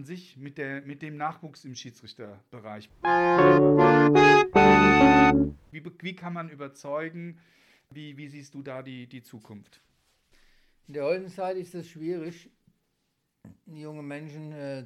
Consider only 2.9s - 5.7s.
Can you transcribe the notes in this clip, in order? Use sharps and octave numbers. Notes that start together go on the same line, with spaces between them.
F3 F4 G#5
D3 F#4 C#5
A#3 D4 F4
F#4 G#4 G#5 D#6
D2 G3 A4 F#5 A5 D#6
C#4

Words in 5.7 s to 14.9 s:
Wie, wie kann man überzeugen? Wie, wie siehst du da die, die Zukunft? In der heutigen Zeit ist es schwierig, junge Menschen äh,